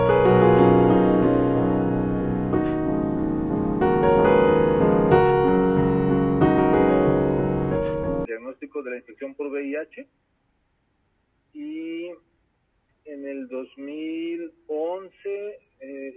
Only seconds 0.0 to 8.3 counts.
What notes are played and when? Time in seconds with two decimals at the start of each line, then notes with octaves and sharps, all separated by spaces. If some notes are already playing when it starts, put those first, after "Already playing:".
Already playing: B1 A#4 C#5
0.09 G#4 B4
0.25 B2 F#3 F#4 A#4
0.41 F4 G#4
0.58 B1 C#4 F4
0.89 B2 F#3 D#4
1.22 B1 C#4 F4
1.55 B2 F#3
1.87 B1
2.20 B2 F#3
2.52 D#2 D#4 F#4
2.85 C#3 F3 G#3
3.17 D#2
3.49 C#3 F3 G#3
3.81 D#2 F#4 A#4
4.03 A#4 C#5
4.14 C#3 F3 G#3
4.24 G#4 B4
4.46 D#2
4.79 C#3 F3 G#3
5.11 C#2 F#4 A#4
5.44 C#3 F#3
5.77 C#2
6.08 C#3 F#3
6.41 C#2 D#4 F#4
6.58 F#4 A#4
6.73 C#3 F#3 G#4 B4
6.89 A#4 C#5
7.06 C#2
7.38 C#3 F#3
7.71 D#2 A#4 C#5
8.03 C#3 F3 A#4 C#5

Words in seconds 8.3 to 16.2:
diagnóstico de la infección por VIH y en el 2011 eh,